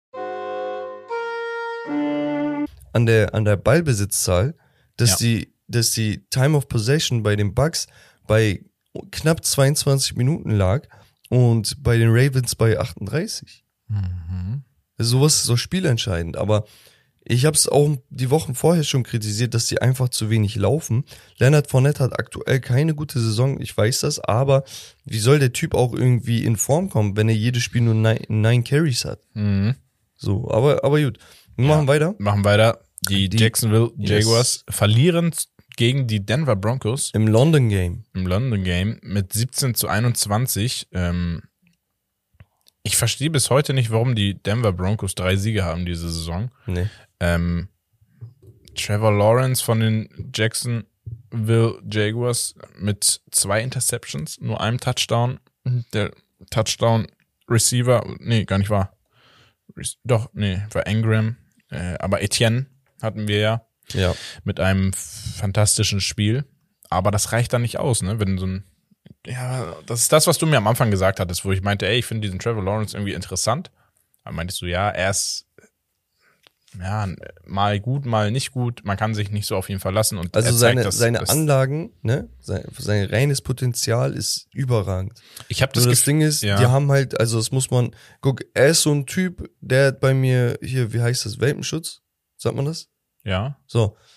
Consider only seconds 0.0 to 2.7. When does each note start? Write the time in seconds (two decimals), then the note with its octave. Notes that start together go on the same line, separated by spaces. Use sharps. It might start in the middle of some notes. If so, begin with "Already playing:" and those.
0.15 G#2 F#4 C5
1.10 A#4
1.88 D3 D4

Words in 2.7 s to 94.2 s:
an der, an der Ballbesitzzahl, dass Ja. die, dass die Time of Possession bei den Bucks bei knapp 22 Minuten lag und bei den Ravens bei 38. Also sowas ist so spielentscheidend. Aber ich habe es auch die Wochen vorher schon kritisiert, dass die einfach zu wenig laufen. Leonard Fournette hat aktuell keine gute Saison, ich weiß das, aber wie soll der Typ auch irgendwie in Form kommen, wenn er jedes Spiel nur neun, neun Carries hat? Mhm. So, aber, aber gut. Wir machen weiter. Machen weiter. Die, Die- Jacksonville Yes. Jaguars verlieren gegen die Denver Broncos Im London Game. im London Game mit 17 zu 21. Ähm, verstehe bis heute nicht, warum die Denver Broncos drei Siege haben diese Saison. Nee. Ähm, Trevor Lawrence von den Jacksonville Jaguars mit zwei Interceptions, nur einem Touchdown. Der Touchdown Receiver, nee, gar nicht wahr. Doch, nee, war Ingram. Äh, aber Etienne hatten wir ja Ja. mit einem fantastischen Spiel. Aber das reicht dann nicht aus, ne? Wenn so ein, ja, das ist das, was du mir am Anfang gesagt hattest, wo ich meinte, ey, ich finde diesen Trevor Lawrence irgendwie interessant. Aber meintest du, ja, er ist, ja, mal gut, mal nicht gut. Man kann sich nicht so auf ihn verlassen und Also zeigt, seine, dass- seine dass- Anlagen, ne, sein, sein reines Potenzial ist überragend. Ich habe das, das Ding ist, ja. die haben halt, also das muss man, guck, er ist so ein Typ, der hat bei mir hier, wie heißt das, Welpenschutz? Sagt man das? ja, So.